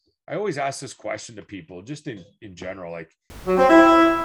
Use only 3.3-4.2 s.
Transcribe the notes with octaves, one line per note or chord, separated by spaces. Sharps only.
F#3
C4
E4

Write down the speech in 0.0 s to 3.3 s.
I always ask this question to people just in, in general, like,